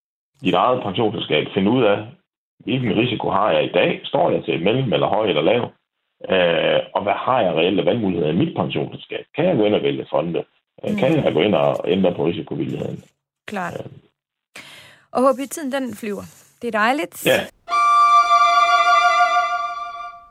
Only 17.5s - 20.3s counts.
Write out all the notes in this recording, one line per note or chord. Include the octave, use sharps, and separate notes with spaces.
F5 D6